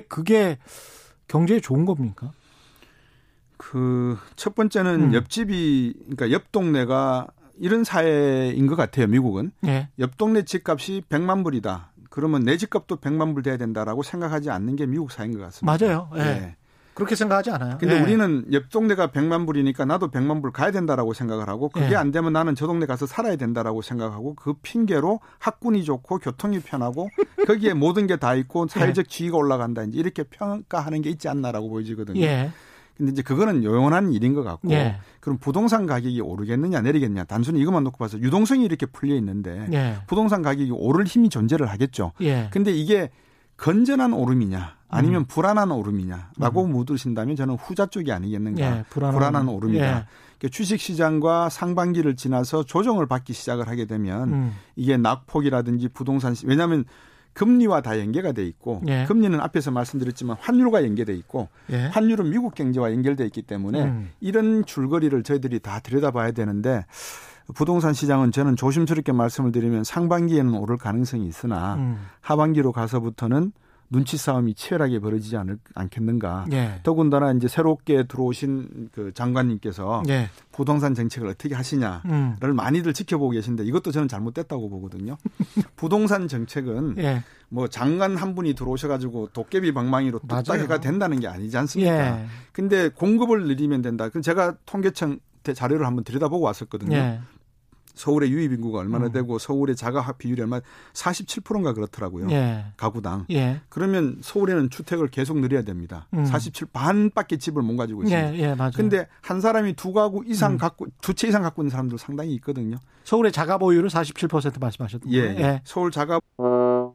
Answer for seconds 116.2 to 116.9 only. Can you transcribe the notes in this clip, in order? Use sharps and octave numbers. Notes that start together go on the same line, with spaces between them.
B2